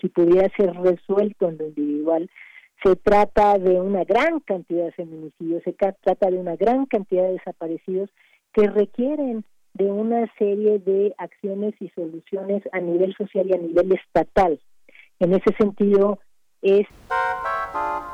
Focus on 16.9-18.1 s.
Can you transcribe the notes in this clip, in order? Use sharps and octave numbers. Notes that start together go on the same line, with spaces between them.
A#4 C5 F#5
C#5 E5 G5
D4 F4 G#4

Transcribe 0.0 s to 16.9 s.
si pudiera ser resuelto en lo individual. Se trata de una gran cantidad de feminicidios, se trata de una gran cantidad de desaparecidos que requieren de una serie de acciones y soluciones a nivel social y a nivel estatal. En ese sentido, es